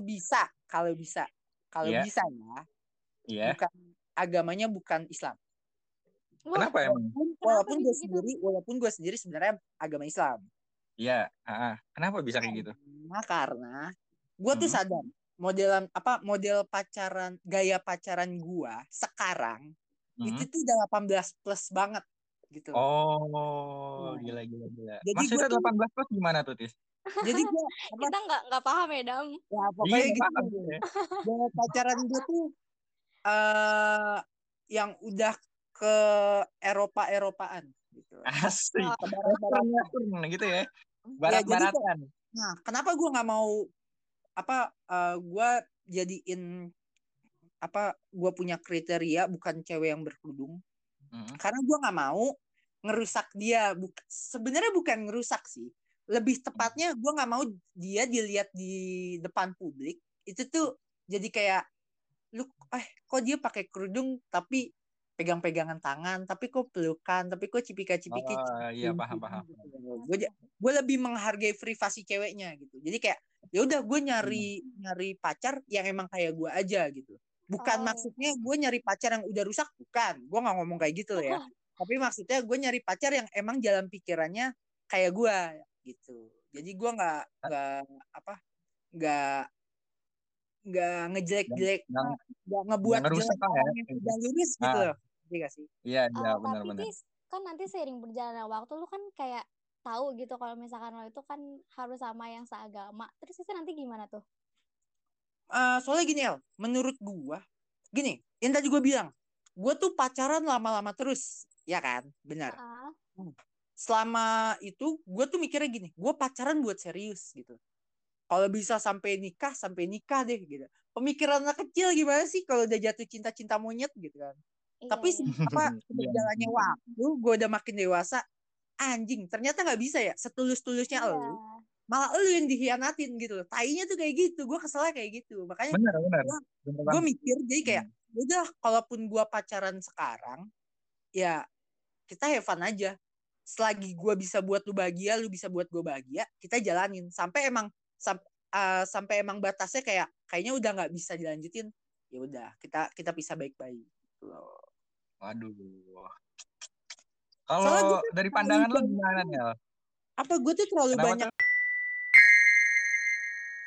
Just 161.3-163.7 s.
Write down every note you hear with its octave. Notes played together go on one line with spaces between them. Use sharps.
B6
G#6 A#6 C7 C#7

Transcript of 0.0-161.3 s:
bisa, kalau bisa, kalau Iya. bisa ya, Iya. bukan agamanya bukan Islam. Kenapa emang? Walaupun, gue gitu-gitu? sendiri, walaupun gue sendiri sebenarnya agama Islam. Iya. Ah, kenapa bisa kayak gitu? Nah, karena gue tuh Hmm. sadar modelan apa model pacaran gaya pacaran gua sekarang Hmm. itu tuh udah 18 plus banget gitu. Oh, Nah. gila gila gila. Jadi Maksudnya gua tuh- 18 plus gimana tuh, Tis? Jadi apa kita nggak nggak paham ya, Dam. ya pokoknya Iya, gitu. paham. Gaya pacaran gue tuh eh yang udah ke Eropa-Eropaan gitu. Asik. Oh. Ke barat-baratan. Western gitu ya. Ya, jadi Barat-baratan. Nah, kenapa gue nggak mau apa eh gue jadiin apa gue punya kriteria bukan cewek yang berkerudung Hmm. karena gue nggak mau ngerusak dia Buk sebenarnya bukan ngerusak sih lebih tepatnya gue nggak mau dia dilihat di depan publik itu tuh jadi kayak lu eh kok dia pakai kerudung tapi pegang-pegangan tangan tapi kok pelukan tapi kok cipika-cipiki Oh, iya paham paham. gue gue lebih menghargai privasi ceweknya gitu. Jadi kayak ya udah gue nyari nyari pacar yang emang kayak gue aja gitu. Bukan Oh. maksudnya gue nyari pacar yang udah rusak bukan. Gue nggak ngomong kayak gitu ya. Tapi maksudnya gue nyari pacar yang emang jalan pikirannya kayak gue gitu jadi gue nggak nggak apa nggak nggak ngejelek-jelek nggak ngebuat jelek lah ya. yang udah lurus gitu Ah. loh Iya gak sih Iya iya Eh, benar tapi benar. Tis, kan nanti seiring berjalannya waktu lu kan kayak tahu gitu kalau misalkan lo itu kan harus sama yang seagama. Terus itu nanti gimana tuh? Eh, soalnya gini El, menurut gua, gini, yang tadi gua bilang, gua tuh pacaran lama-lama terus, ya kan? Benar. Ah, Selama itu, gua tuh mikirnya gini, gua pacaran buat serius gitu. Kalau bisa sampai nikah, sampai nikah deh gitu. Pemikiran anak kecil gimana sih kalau udah jatuh cinta-cinta monyet gitu kan? iya, Tapi iya. apa Iya. berjalannya waktu, gua udah makin dewasa, anjing, ternyata nggak bisa ya, setulus-tulusnya Iya. elu. Malah elu yang dihianatin gitu. Tainya tuh kayak gitu, gua keselnya kayak gitu. Makanya Benar benar. Gua- Benar gue mikir jadi kayak udah kalaupun gua pacaran sekarang ya kita have fun aja selagi gua bisa buat lu bahagia lu bisa buat gue bahagia kita jalanin sampai emang sam- uh, sampai emang batasnya kayak kayaknya udah nggak bisa dilanjutin ya udah kita kita pisah baik-baik gitu loh. Waduh. Soalnya Kalau gua tuh dari pandangan lu banyak- gimana Nel? apa gue tuh terlalu Kenapa banyak